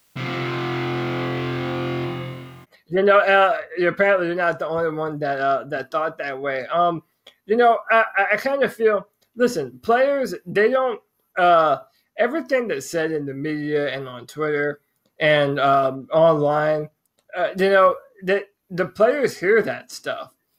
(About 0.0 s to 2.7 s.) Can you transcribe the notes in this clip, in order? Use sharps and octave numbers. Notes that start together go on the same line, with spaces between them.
C3 F3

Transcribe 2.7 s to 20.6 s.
You know, uh, apparently you're not the only one that uh, that thought that way. Um, you know, I, I kind of feel. Listen, players they don't. Uh, everything that's said in the media and on Twitter and um, online, uh, you know, that the players hear that stuff.